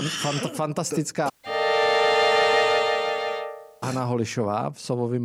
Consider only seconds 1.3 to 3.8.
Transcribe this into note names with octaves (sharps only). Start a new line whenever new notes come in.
A4 A#4 D5 D#5 F5 G5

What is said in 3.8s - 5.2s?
Hana Holišová v Sovovým